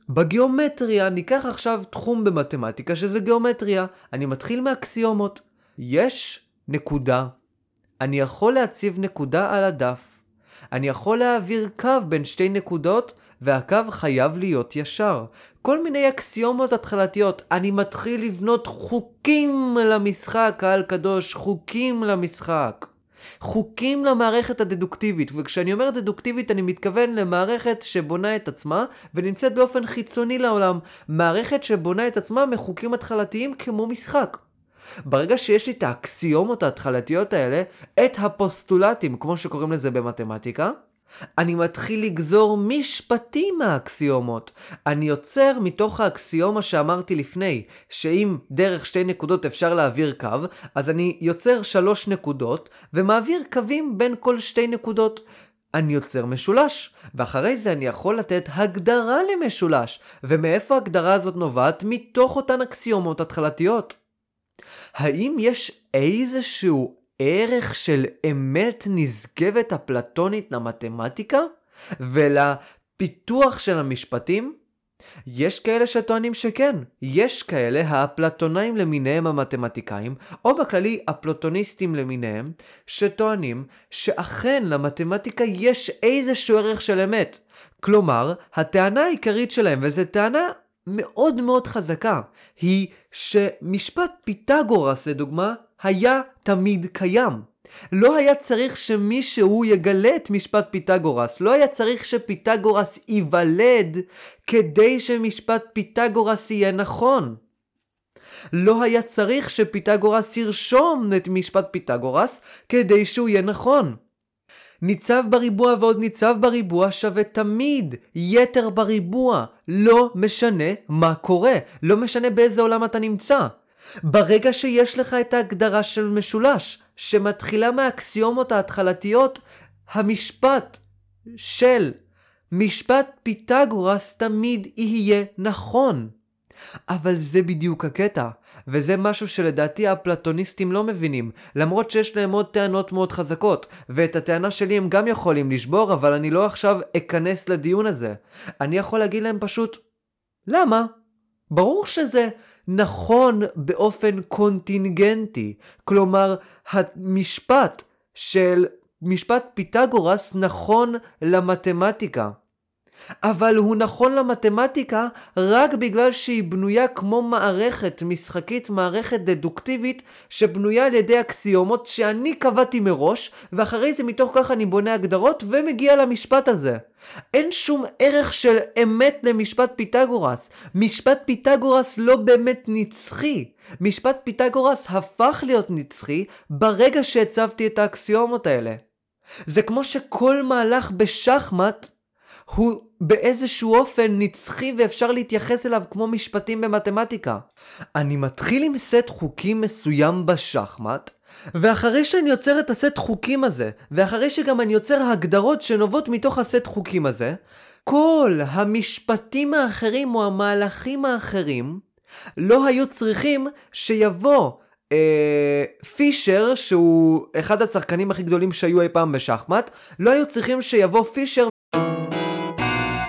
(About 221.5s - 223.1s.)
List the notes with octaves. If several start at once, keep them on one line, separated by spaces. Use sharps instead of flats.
D#3 E3 C4 C#5
F#3 D#4 E4 G#4 B4
A#1 B2 A#3 D#4 F4 F#5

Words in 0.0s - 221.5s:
בגיאומטריה, ניקח עכשיו תחום במתמטיקה שזה גיאומטריה. אני מתחיל מאקסיומות. יש נקודה. אני יכול להציב נקודה על הדף. אני יכול להעביר קו בין שתי נקודות והקו חייב להיות ישר. כל מיני אקסיומות התחלתיות. אני מתחיל לבנות חוקים למשחק, קהל קדוש, חוקים למשחק. חוקים למערכת הדדוקטיבית, וכשאני אומר דדוקטיבית אני מתכוון למערכת שבונה את עצמה ונמצאת באופן חיצוני לעולם. מערכת שבונה את עצמה מחוקים התחלתיים כמו משחק. ברגע שיש לי את האקסיומות ההתחלתיות האלה, את הפוסטולטים, כמו שקוראים לזה במתמטיקה, אני מתחיל לגזור משפטים מהאקסיומות. אני יוצר מתוך האקסיומה שאמרתי לפני, שאם דרך שתי נקודות אפשר להעביר קו, אז אני יוצר שלוש נקודות, ומעביר קווים בין כל שתי נקודות. אני יוצר משולש, ואחרי זה אני יכול לתת הגדרה למשולש, ומאיפה ההגדרה הזאת נובעת? מתוך אותן אקסיומות התחלתיות. האם יש איזשהו ערך של אמת נשגבת הפלטונית למתמטיקה ולפיתוח של המשפטים? יש כאלה שטוענים שכן, יש כאלה האפלטונאים למיניהם המתמטיקאים, או בכללי הפלוטוניסטים למיניהם, שטוענים שאכן למתמטיקה יש איזשהו ערך של אמת. כלומר, הטענה העיקרית שלהם, וזו טענה מאוד מאוד חזקה, היא שמשפט פיתגורס לדוגמה, היה תמיד קיים. לא היה צריך שמישהו יגלה את משפט פיתגורס, לא היה צריך שפיתגורס ייוולד כדי שמשפט פיתגורס יהיה נכון. לא היה צריך שפיתגורס ירשום את משפט פיתגורס כדי שהוא יהיה נכון. ניצב בריבוע ועוד ניצב בריבוע שווה תמיד יתר בריבוע. לא משנה מה קורה, לא משנה באיזה עולם אתה נמצא. ברגע שיש לך את ההגדרה של משולש, שמתחילה מהאקסיומות ההתחלתיות, המשפט של משפט פיתגורס תמיד יהיה נכון. אבל זה בדיוק הקטע, וזה משהו שלדעתי האפלטוניסטים לא מבינים, למרות שיש להם עוד טענות מאוד חזקות, ואת הטענה שלי הם גם יכולים לשבור, אבל אני לא עכשיו אכנס לדיון הזה. אני יכול להגיד להם פשוט, למה? ברור שזה נכון באופן קונטינגנטי, כלומר המשפט של משפט פיתגורס נכון למתמטיקה. אבל הוא נכון למתמטיקה רק בגלל שהיא בנויה כמו מערכת משחקית, מערכת דדוקטיבית, שבנויה על ידי אקסיומות שאני קבעתי מראש, ואחרי זה מתוך כך אני בונה הגדרות ומגיע למשפט הזה. אין שום ערך של אמת למשפט פיתגורס. משפט פיתגורס לא באמת נצחי. משפט פיתגורס הפך להיות נצחי ברגע שהצבתי את האקסיומות האלה. זה כמו שכל מהלך בשחמט הוא באיזשהו אופן נצחי ואפשר להתייחס אליו כמו משפטים במתמטיקה. אני מתחיל עם סט חוקים מסוים בשחמט, ואחרי שאני יוצר את הסט חוקים הזה, ואחרי שגם אני יוצר הגדרות שנובעות מתוך הסט חוקים הזה, כל המשפטים האחרים או המהלכים האחרים לא היו צריכים שיבוא אה, פישר שהוא אחד השחקנים הכי גדולים שהיו אי פעם בשחמט לא היו צריכים שיבוא פישר